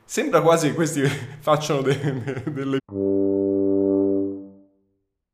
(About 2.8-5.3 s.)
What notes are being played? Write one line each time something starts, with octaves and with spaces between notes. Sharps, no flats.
G2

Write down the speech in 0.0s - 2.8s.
Sembra quasi che questi facciano de- delle